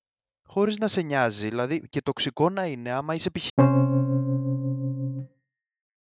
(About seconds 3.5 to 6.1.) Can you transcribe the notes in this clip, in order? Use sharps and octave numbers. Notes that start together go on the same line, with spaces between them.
C3 C#4 C5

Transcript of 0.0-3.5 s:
χωρίς να σε νοιάζει. Δηλαδή και τοξικό να είναι άμα είσαι π.χ.